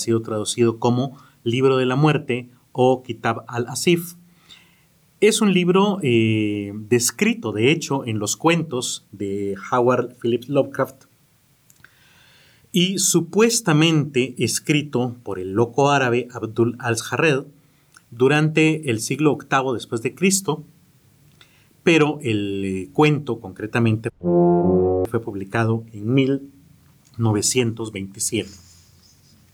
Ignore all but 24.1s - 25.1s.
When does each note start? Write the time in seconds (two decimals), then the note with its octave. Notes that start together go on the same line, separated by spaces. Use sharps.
24.22 F2 F3
24.61 F#2 F#3